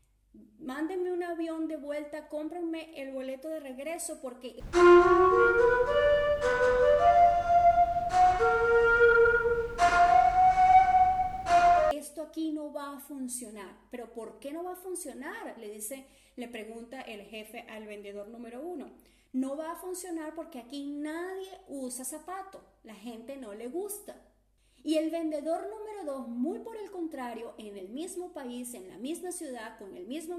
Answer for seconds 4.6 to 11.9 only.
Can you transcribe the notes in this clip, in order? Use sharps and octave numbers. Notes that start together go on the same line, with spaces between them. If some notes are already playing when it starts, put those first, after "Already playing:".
F4
F#4
A#4
B4
D5
B4
B4
D5
F5
F#5
A#4
F5
F#5
F5
D#5